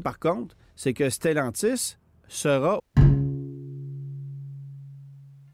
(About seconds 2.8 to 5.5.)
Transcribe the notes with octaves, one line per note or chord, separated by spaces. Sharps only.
C#3 F4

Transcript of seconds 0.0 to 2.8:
Oui. par contre, c'est que Stellantis sera